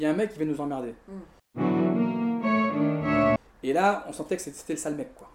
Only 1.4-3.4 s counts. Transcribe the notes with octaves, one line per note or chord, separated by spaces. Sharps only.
B2 D3 E3 F#3 F#4
A#3
A3 C#5
D#3 A3 D4
D2 A#2 D4 C#5 E5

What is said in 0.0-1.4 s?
Il y a un mec qui veut nous emmerder. Mm.